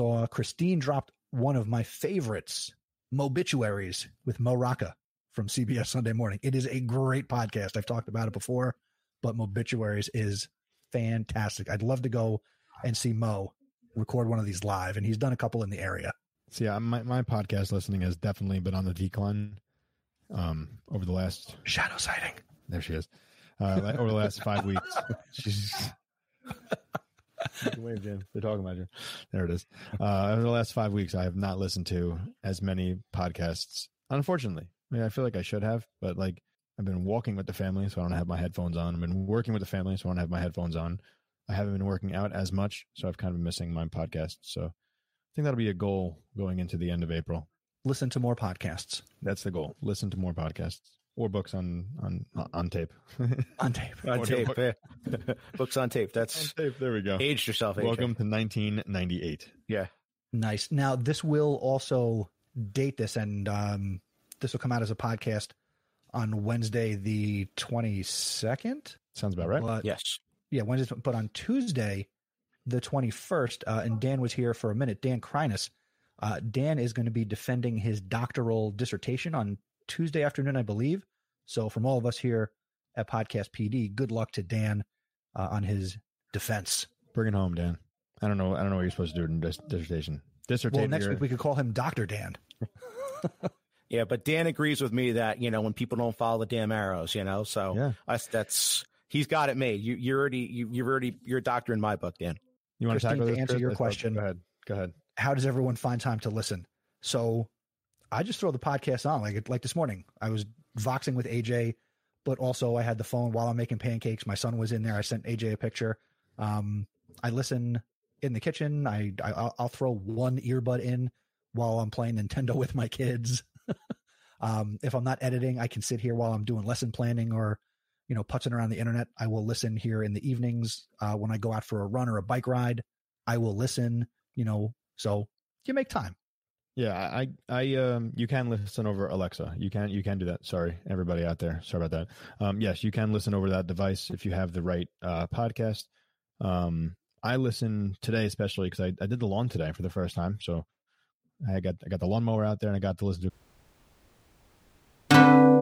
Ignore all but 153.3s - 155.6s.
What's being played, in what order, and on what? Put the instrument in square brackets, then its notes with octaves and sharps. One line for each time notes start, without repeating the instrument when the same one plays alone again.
[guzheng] D3 B4 [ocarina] C4